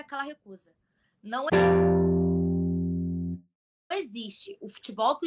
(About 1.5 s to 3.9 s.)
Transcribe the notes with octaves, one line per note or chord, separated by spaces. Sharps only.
F2 G4 D5 F5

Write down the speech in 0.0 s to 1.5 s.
aquela recusa. Não